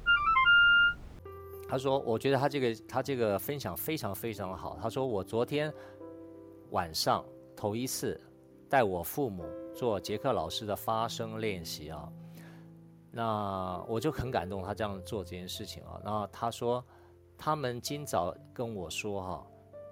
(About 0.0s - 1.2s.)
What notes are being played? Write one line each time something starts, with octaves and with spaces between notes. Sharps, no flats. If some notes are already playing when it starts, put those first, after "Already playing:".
F6
D6
E6
C6
F6